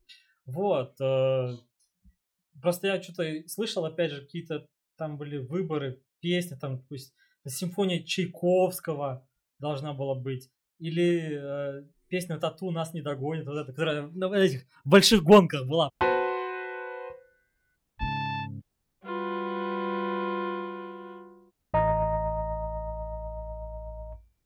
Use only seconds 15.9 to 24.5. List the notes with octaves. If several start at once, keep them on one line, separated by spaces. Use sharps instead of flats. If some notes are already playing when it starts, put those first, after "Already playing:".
F#4 B4 C5 A5
G#2 C#3 A5
G3 F4 F#4 B4
A1 D#5 A#5